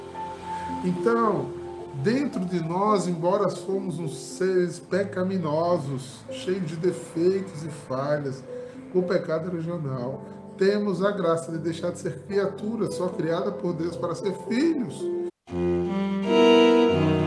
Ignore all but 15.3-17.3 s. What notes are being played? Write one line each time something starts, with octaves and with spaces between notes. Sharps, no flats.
F2
G3
B3 E4 A#4
F#2 D#3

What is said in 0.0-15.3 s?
Então, dentro de nós, embora somos uns seres pecaminosos, cheios de defeitos e falhas, o pecado regional, temos a graça de deixar de ser criatura, só criada por Deus para ser filhos.